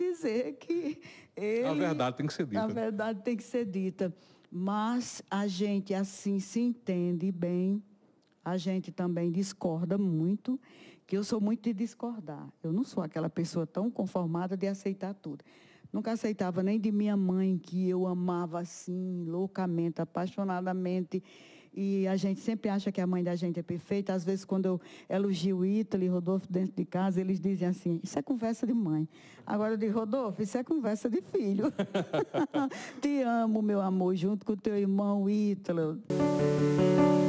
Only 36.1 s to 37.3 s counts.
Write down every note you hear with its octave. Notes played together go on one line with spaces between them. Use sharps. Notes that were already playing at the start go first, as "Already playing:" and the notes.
Already playing: D3 F#3
D4
D3
D3
F#3
D4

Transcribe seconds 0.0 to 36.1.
dizer que ele. A verdade tem que ser dita. A verdade tem que ser dita. Mas a gente assim se entende bem a gente também discorda muito, que eu sou muito de discordar. Eu não sou aquela pessoa tão conformada de aceitar tudo. Nunca aceitava nem de minha mãe, que eu amava assim, loucamente, apaixonadamente. E a gente sempre acha que a mãe da gente é perfeita. Às vezes, quando eu elogio o Ítalo e Rodolfo dentro de casa, eles dizem assim, isso é conversa de mãe. Agora eu digo, Rodolfo, isso é conversa de filho. Te amo, meu amor, junto com o teu irmão Ítalo.